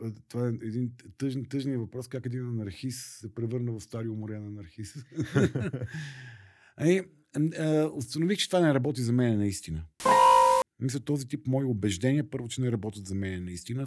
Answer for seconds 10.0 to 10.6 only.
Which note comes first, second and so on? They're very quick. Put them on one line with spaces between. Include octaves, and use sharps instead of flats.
C5 B5 A#5